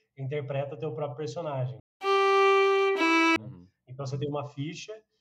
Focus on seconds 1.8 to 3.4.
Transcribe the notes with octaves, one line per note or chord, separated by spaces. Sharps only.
G4
E4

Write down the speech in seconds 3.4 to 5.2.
Né? Uhum. Então você tem uma ficha,